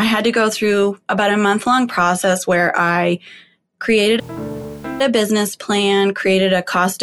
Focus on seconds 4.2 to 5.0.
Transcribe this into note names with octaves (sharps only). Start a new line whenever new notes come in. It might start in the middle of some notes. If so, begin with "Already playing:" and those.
Already playing: E1
E4
D2 A3 D4
D2
C4 E4